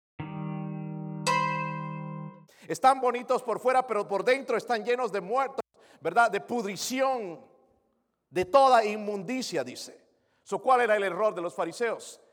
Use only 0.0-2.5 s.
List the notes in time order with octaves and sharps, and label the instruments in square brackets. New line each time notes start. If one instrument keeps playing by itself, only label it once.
[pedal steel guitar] D#3 G3
[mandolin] C5 B5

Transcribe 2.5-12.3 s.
Están bonitos por fuera, pero por dentro están llenos de muertos, ¿verdad? De pudrición, de toda inmundicia, dice. So, ¿Cuál era el error de los fariseos?